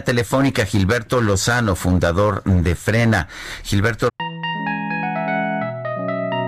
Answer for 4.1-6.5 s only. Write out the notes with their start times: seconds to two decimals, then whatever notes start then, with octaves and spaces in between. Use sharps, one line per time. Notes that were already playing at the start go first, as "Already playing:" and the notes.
4.20 E3 A#5
4.43 A#5
4.55 G#3 C#4
4.67 G#5
4.90 E3 G#5
5.03 F#5
5.16 E5
5.26 G#3 C#4 F#5
5.61 B2 E5
5.85 D#5
5.96 F#3 C#4
6.08 E5
6.32 B2 A#5